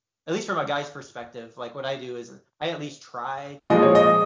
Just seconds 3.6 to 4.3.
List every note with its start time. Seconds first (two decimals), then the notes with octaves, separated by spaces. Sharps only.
3.70 A#2 F3 G#3 D#5
3.82 C#5
3.95 D#5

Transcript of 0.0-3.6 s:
at least from a guy's perspective, like what I do is I at least try